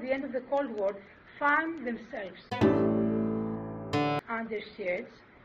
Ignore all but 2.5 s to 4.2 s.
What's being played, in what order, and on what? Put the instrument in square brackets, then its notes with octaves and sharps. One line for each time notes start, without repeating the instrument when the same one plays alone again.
[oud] B3
[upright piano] A1 A2 E3 G3 D4 [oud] A3
[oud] D3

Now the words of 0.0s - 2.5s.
the end of the Cold War find themselves